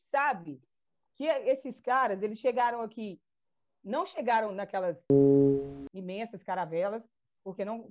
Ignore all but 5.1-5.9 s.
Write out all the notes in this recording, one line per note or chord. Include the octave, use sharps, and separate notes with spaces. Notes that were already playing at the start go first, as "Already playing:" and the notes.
Already playing: C#3